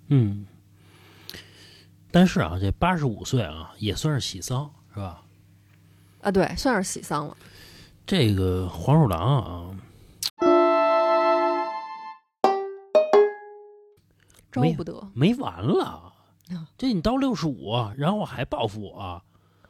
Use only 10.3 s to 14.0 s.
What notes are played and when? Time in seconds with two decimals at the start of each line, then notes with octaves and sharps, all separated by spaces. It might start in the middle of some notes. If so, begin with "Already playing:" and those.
10.42 D4 F4 E5 A5 C6
12.44 G4
12.95 D#5
13.13 G#4